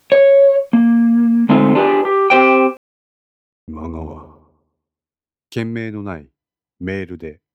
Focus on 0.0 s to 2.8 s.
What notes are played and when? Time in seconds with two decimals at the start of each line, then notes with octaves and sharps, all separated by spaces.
0.12 C#5
0.73 A#3
1.49 D3 G#3 A3 C4 D#4 F4
1.75 D4 F4 G4 G#4 B4 D5
2.05 G4
2.30 C4 G4 C5 G5